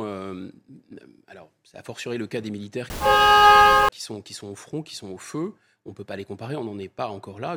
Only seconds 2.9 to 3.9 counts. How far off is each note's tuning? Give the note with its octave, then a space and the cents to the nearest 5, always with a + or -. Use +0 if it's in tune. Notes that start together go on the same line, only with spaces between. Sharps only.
G#4 +0 C5 +40